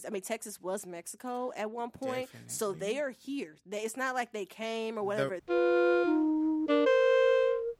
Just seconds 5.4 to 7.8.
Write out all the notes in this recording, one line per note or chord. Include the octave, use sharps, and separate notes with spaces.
F4 B4
D#4
D4 A#4
C5